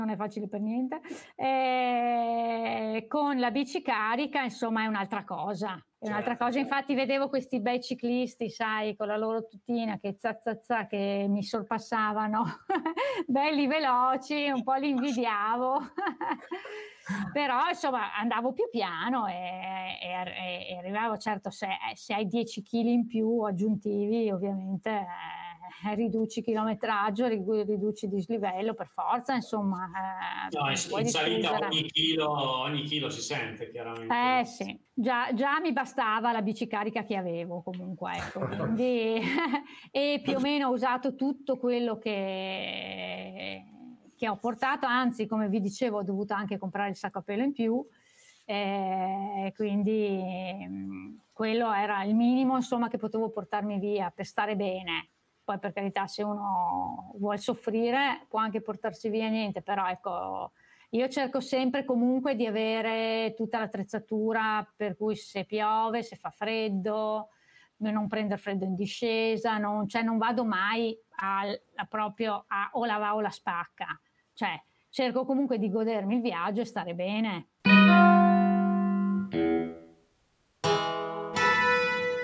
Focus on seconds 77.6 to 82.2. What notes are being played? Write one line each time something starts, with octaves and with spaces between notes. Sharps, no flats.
G3 B4 D#5
B3 F4
E2
E3 G#3
A4 B4